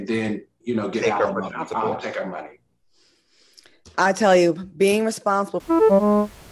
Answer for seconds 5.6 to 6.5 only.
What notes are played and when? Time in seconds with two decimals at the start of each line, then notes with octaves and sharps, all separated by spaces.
5.70 E4
5.80 A4
5.90 G3
6.00 G#3